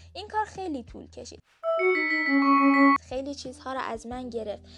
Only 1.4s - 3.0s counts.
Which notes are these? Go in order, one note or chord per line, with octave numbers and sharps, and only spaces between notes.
E5 E6
F#4 C#7
D#4 B6
D#4 B6
C#4 B6
C#4 C#6
C#4 B6
C#4 B6